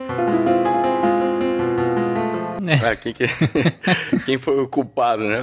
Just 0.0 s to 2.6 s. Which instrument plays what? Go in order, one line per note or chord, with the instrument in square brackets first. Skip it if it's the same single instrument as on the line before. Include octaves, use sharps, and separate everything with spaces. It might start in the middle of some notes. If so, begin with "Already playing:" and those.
Already playing: [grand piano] C4
B2
[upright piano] F4
[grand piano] G#3
[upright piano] E4
[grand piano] C4 [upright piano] F4
[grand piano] G#4
[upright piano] F4
[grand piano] C4
[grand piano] G#3 [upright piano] F4
[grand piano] C4
C4
B2
B2
G#3
[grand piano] A3 [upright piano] F4
[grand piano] F3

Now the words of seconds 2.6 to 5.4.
É. Ah, quem, que... quem foi o culpado, né?